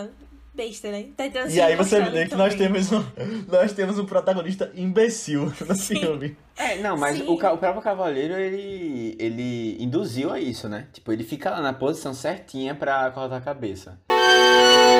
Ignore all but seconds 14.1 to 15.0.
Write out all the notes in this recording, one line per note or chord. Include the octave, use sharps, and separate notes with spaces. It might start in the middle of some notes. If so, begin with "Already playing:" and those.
Already playing: B3 F#4 A4
G6
F#6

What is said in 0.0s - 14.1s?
Uhum. Besta, né? Tá e aí você vê que nós temos, um, nós temos um protagonista imbecil no Sim. filme. É, não, mas o, o, próprio Cavaleiro, ele, ele induziu a isso, né? Tipo, ele fica lá na posição certinha pra cortar a cabeça.